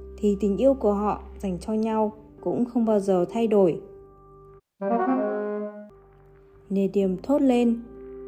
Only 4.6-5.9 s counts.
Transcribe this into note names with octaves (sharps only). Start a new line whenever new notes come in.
G3
A#3
F#4
C4
G#3